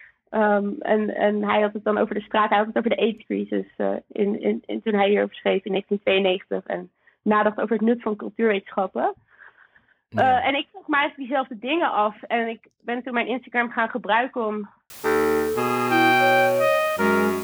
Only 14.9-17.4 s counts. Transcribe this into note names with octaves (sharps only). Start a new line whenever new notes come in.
D#2 A4
B2 G#4
E4 G5
C#5
D#5
F#2 G#3 A#4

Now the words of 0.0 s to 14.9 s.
Um, en, en hij had het dan over de straat, hij had het over de AIDS-crisis uh, in, in, in, toen hij hierover schreef in 1992 en nadacht over het nut van cultuurwetenschappen. Ja. Uh, en ik vroeg me eigenlijk diezelfde dingen af. En ik ben toen mijn Instagram gaan gebruiken om